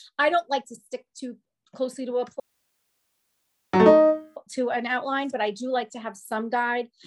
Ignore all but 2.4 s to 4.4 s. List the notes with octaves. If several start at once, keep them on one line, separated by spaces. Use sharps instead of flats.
F#3
A3
D#4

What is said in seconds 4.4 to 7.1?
to an outline, but I do like to have some guide